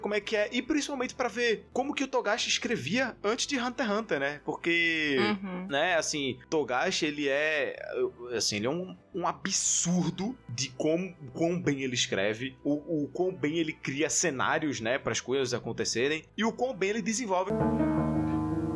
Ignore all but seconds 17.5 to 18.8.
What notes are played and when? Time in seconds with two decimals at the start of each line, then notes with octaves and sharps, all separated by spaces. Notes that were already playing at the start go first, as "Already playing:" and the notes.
Already playing: D#2 D#3 A3 D#4
17.60 D#2
17.79 D#4
17.97 D#2
18.15 G#2
18.33 G#2
18.51 E3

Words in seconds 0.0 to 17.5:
como é que é, e principalmente pra ver como que o Togashi escrevia antes de Hunter x Hunter, né? Porque Uhum. né, assim, Togashi, ele é, assim, ele é um, um absurdo de como, quão bem ele escreve, o, o quão bem ele cria cenários, né, para as coisas acontecerem, e o quão bem ele desenvolve